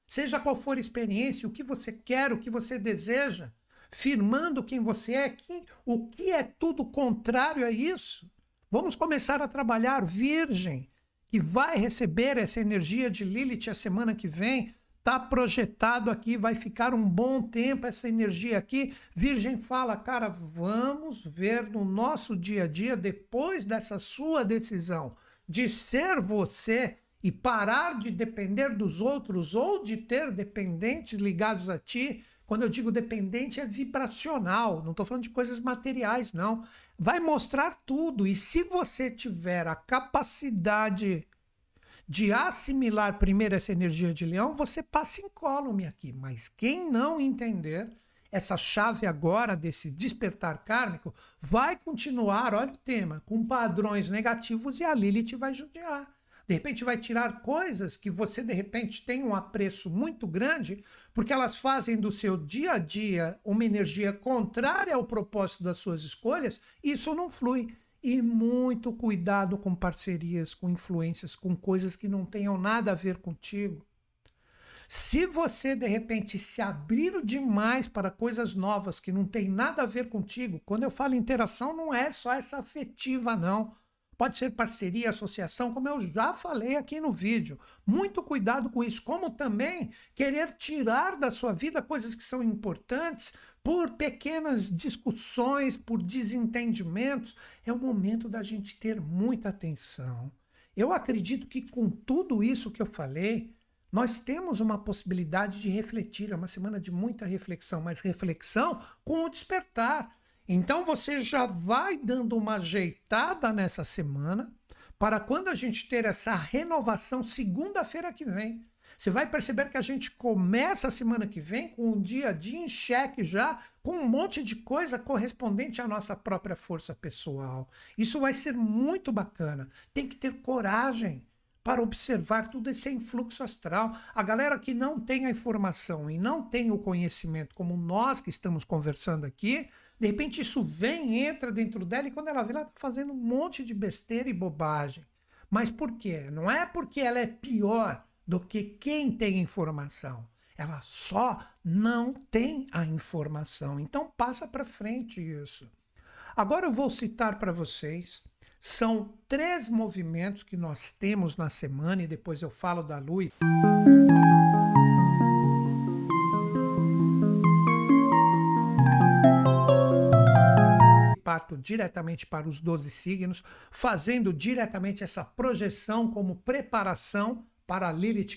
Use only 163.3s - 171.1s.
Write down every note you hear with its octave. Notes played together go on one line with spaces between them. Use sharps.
E3 G5
G#3
C#4
E3 G#5
G5
G#5
E3
G#3
C#3 A#5
F3
A#3
C#3
C#3
F3
E3 C6
G#3
C4
E3
E3
G#3
E3 C6
A#3 C#6
C#4 C6
E3 A#5
E3
A#3
C3 G#5
G5
G#5
F3 G5
C4 E5
C3 C5
C3 C#5
F3
A#2 E5
F5
F3 G5
G#3 G#5
A#2 A#5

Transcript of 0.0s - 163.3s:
Seja qual for a experiência, o que você quer, o que você deseja firmando quem você é, quem, o que é tudo contrário a isso. Vamos começar a trabalhar virgem, que vai receber essa energia de Lilith a semana que vem. Está projetado aqui, vai ficar um bom tempo essa energia aqui. Virgem fala, cara, vamos ver no nosso dia a dia, depois dessa sua decisão de ser você e parar de depender dos outros ou de ter dependentes ligados a ti, quando eu digo dependente, é vibracional, não estou falando de coisas materiais, não. Vai mostrar tudo. E se você tiver a capacidade de assimilar primeiro essa energia de leão, você passa incólume aqui. Mas quem não entender essa chave agora desse despertar kármico, vai continuar, olha o tema, com padrões negativos e a Lilith vai judiar. De repente vai tirar coisas que você de repente tem um apreço muito grande, porque elas fazem do seu dia a dia uma energia contrária ao propósito das suas escolhas, isso não flui. E muito cuidado com parcerias, com influências, com coisas que não tenham nada a ver contigo. Se você de repente se abrir demais para coisas novas que não tem nada a ver contigo, quando eu falo interação, não é só essa afetiva, não pode ser parceria, associação, como eu já falei aqui no vídeo. Muito cuidado com isso, como também querer tirar da sua vida coisas que são importantes por pequenas discussões, por desentendimentos. É o momento da gente ter muita atenção. Eu acredito que com tudo isso que eu falei, nós temos uma possibilidade de refletir. É uma semana de muita reflexão, mas reflexão com o despertar. Então você já vai dando uma ajeitada nessa semana para quando a gente ter essa renovação segunda-feira que vem. Você vai perceber que a gente começa a semana que vem com um dia a dia em já, com um monte de coisa correspondente à nossa própria força pessoal. Isso vai ser muito bacana. Tem que ter coragem para observar tudo esse influxo astral. A galera que não tem a informação e não tem o conhecimento, como nós que estamos conversando aqui, de repente isso vem, entra dentro dela e quando ela vê, ela está fazendo um monte de besteira e bobagem. Mas por quê? Não é porque ela é pior do que quem tem informação. Ela só não tem a informação. Então passa para frente isso. Agora eu vou citar para vocês. São três movimentos que nós temos na semana, e depois eu falo da Lua e